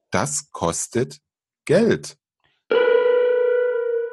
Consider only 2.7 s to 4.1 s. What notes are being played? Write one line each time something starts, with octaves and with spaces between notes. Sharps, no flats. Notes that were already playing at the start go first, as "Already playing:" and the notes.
A#4 B4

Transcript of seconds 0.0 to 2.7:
Das kostet Geld.